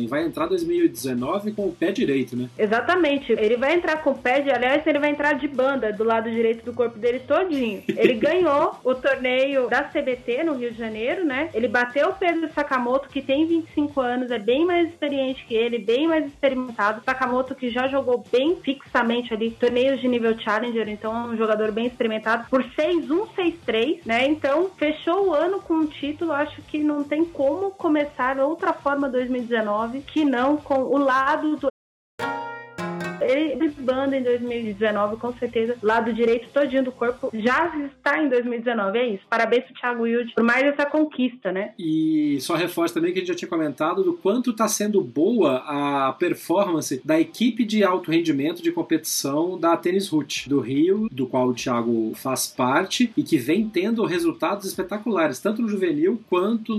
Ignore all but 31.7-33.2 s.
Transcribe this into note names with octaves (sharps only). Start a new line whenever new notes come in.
B2 B3 C#4 A#4 A#5 F6
F3 G#3 E4
D#4 F#4